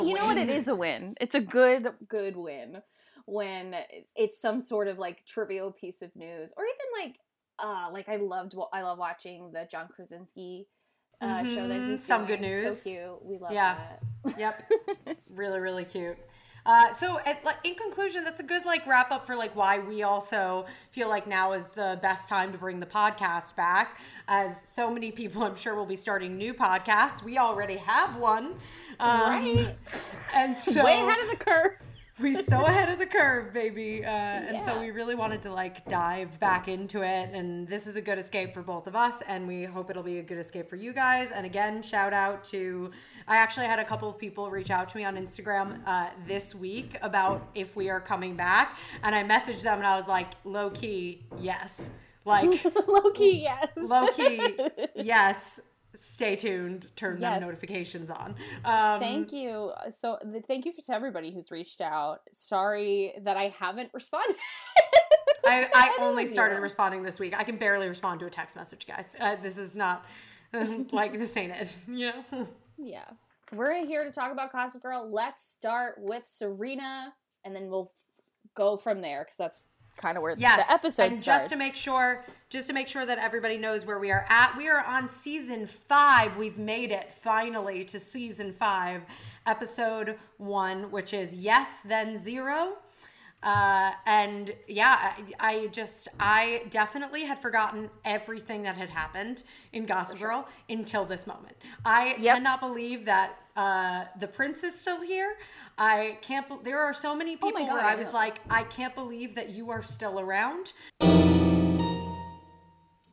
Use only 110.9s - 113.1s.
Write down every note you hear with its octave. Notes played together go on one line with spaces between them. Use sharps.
B1 F2 C3 D#3 E3 G3
A#5